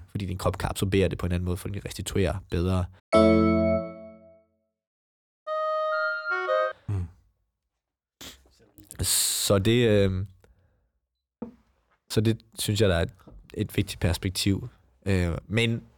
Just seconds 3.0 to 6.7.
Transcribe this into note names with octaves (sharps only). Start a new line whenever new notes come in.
F2 A3 E4 C#5 E5 C#7
D#5
F6
F#4
C5 D#5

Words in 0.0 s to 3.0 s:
fordi din krop kan absorbere det på en anden måde, for den restituerer bedre.